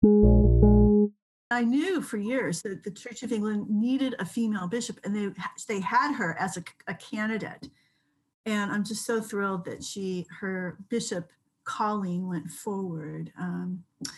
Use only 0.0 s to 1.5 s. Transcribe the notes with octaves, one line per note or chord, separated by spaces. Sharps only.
G#3
A#1
A#1
G#3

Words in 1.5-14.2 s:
I knew for years that the Church of England needed a female bishop, and they they had her as a, a candidate. And I'm just so thrilled that she, her bishop calling went forward. Um,